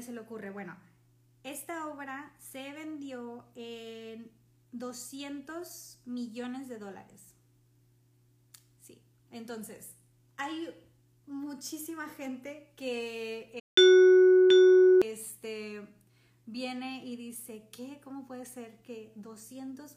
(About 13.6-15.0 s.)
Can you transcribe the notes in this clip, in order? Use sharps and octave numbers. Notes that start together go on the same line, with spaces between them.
F#4
F#4